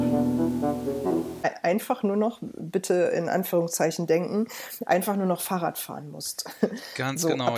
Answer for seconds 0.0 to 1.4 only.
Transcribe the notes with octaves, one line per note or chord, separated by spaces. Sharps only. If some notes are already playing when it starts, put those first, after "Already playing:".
Already playing: E2 B2 A#3 D4
D3
E3
D3
C#3
F#2
E2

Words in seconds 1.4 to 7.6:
einfach nur noch, bitte in Anführungszeichen denken, einfach nur noch Fahrrad fahren musst. Ganz so genau.